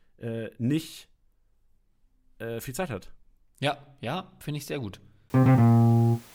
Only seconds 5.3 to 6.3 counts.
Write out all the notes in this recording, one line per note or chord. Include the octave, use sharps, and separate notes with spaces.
C3
C3
A#2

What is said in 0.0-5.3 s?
äh, nicht äh, viel Zeit hat. Ja, ja, finde ich sehr gut.